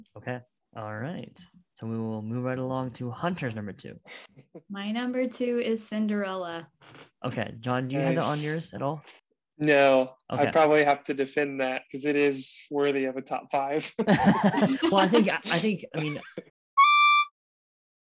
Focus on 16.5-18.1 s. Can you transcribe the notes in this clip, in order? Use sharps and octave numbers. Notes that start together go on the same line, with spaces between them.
C#6
D6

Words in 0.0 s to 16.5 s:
okay all right so we will move right along to hunter's number two My number two is Cinderella. okay john do you have that on yours at all No, Okay. I probably have to defend that because it is worthy of a top five. well, I think I think I mean